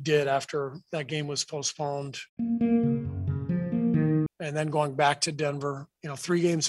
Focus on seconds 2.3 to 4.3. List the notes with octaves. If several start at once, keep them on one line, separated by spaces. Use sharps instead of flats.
A#3
A#3
C#3
F#2
C#3
F3
A#3
D#3